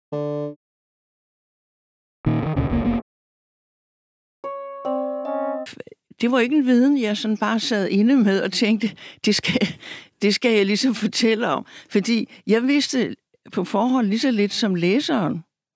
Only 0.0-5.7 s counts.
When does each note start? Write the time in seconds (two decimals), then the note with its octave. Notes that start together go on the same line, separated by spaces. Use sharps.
0.12 D3
2.26 A#2 D#3
2.43 C3 D#3
2.56 D2 A#2 C#3
2.69 F1 C#2 A2 A#3
2.84 F1 A#3 B3
4.44 C#5
4.85 C4 D5
5.25 C#4 D#5